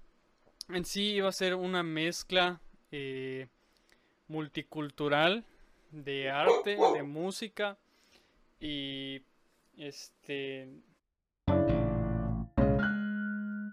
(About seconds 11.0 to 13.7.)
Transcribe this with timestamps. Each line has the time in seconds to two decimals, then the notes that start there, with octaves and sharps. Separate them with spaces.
11.47 F#2 C#3 D4 E4
11.67 A1 A#2
12.57 B1 A2 C#3 G#3 C#4
12.79 G#3 F6 F#6